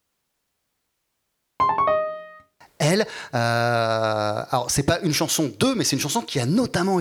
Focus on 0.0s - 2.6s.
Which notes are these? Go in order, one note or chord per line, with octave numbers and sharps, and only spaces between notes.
C6
A5
C#6
D#5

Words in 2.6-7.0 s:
Elle, euh, alors c'est pas une chanson d'eux, mais c'est une chanson qui a notamment